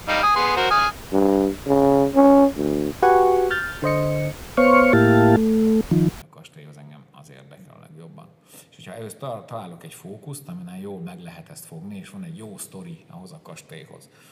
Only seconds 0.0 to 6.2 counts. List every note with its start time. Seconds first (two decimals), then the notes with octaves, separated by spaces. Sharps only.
0.08 G3 D#4 F5
0.23 G#5 D#6
0.36 B3 G#4 C6
0.56 F#4 A#4 C5
0.71 G#5 D#6 F6
1.13 G2
1.67 C#3
2.15 C#4
2.56 D2
3.03 F#4 G4 B4 F#5 G#5 C#6
3.51 F6 G6 A6
3.82 D3 C5 D#5 C#7
4.57 B3 C5 C#5 F5 C#6
4.93 A2 A#3 E4 G4 F5 A5
5.37 A3
5.91 D#3 F3